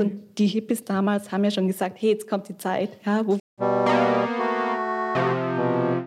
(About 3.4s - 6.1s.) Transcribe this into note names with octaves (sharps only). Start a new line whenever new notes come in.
B2 G3
A#3 B3
A3 F#4
C3 F3
B2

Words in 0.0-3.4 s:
Und die Hippies damals haben ja schon gesagt, hey, jetzt kommt die Zeit, ja, wo